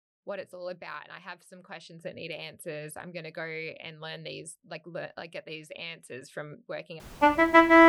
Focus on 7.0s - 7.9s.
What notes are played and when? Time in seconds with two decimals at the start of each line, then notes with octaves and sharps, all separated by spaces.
7.22 D4
7.38 E4
7.54 E4
7.69 E4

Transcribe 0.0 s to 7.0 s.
what it's all about and I have some questions that need answers. I'm going to go and learn these like learn, like get these answers from working